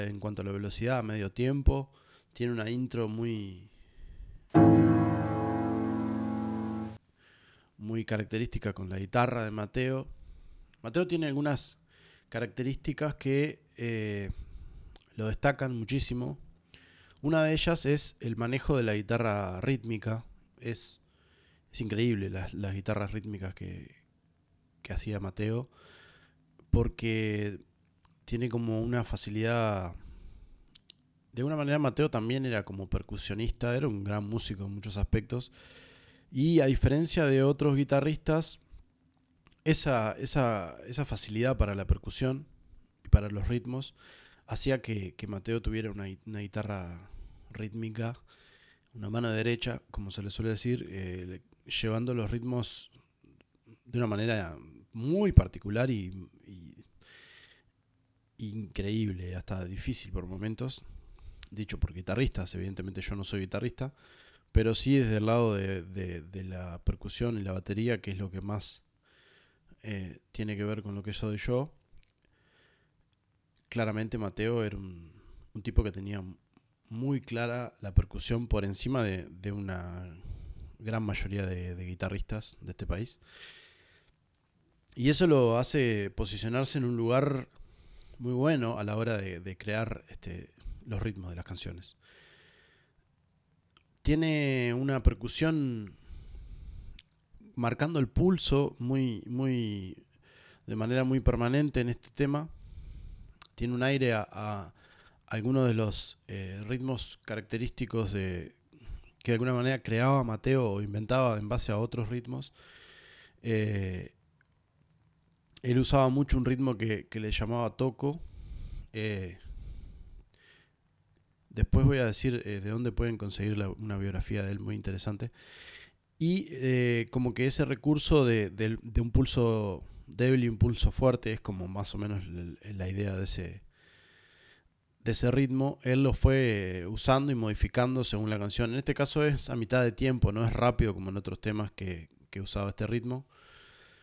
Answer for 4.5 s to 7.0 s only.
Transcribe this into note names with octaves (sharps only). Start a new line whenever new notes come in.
F2 A2 D#3 E3 F5